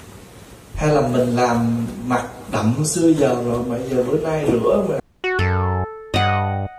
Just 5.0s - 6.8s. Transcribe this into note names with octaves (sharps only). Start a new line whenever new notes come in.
F#4
F#2 A4
G2 D#5 F#5